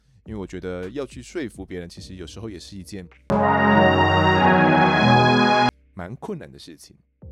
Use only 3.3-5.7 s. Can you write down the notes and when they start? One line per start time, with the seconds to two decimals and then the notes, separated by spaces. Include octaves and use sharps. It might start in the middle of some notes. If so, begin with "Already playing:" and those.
Already playing: F#2 C#3 G#3
3.42 A#5
3.72 F#2 D#3 F#3 A#5
4.35 E2 D#3 F#3 G#5
4.97 B2 G#3 G#5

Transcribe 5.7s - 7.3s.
蛮困难的事情。